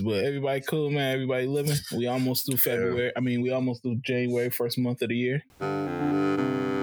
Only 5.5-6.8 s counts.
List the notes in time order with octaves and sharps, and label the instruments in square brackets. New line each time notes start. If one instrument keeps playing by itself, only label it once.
[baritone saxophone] G2 [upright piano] D3
[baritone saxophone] F2
[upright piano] D3
[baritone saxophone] G2
[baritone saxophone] G2 [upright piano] C3